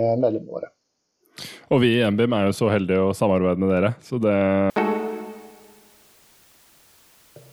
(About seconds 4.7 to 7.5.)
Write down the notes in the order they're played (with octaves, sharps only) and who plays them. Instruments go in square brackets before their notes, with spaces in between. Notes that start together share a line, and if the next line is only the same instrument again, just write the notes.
[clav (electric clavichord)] G#3 A3 D#4 F#4 A4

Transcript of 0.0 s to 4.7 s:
medlemmene våre. Og vi i NBIM er jo så heldige å samarbeide med dere, så det,